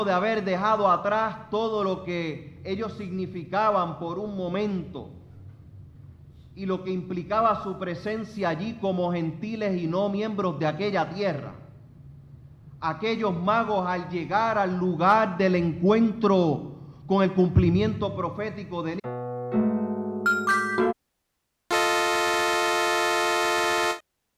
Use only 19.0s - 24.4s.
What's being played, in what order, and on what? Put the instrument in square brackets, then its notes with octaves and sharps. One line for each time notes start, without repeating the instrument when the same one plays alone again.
[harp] B2
G#2 A3 F#4
[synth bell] F6
D6 G6 B6
[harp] A#3 F4 A4 [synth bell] F#4
[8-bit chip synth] F4 A4 D#5